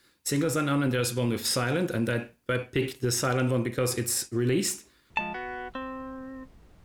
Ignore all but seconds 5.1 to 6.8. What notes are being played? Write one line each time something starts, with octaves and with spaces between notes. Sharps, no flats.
F3 G#3 A5
B3 F#4
C4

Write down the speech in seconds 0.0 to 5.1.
single sign-on and there's one with silent. And I, I picked the silent one because it's released.